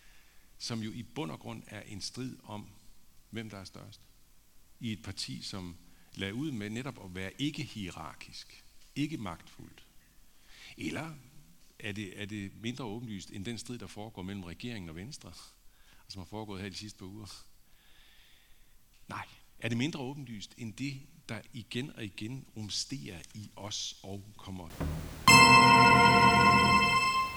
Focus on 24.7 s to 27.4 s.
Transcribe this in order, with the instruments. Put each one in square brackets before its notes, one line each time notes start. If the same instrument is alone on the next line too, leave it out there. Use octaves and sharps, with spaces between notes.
[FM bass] D#1
[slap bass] E1 C2 [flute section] A#4 B4 F5 [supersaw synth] C6 E7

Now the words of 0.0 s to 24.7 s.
Som jo i bund og grund er en strid om, hvem der er størst. I et parti, som lader ud med netop at være ikke hierarkisk, ikke magtfuldt. Eller er det, er det mindre åbenlyst end den strid, der foregår mellem regeringen og Venstre, og som har foregået her de sidste par uger? Nej, er det mindre åbenlyst end det, der igen og igen rumsterer i os og kommer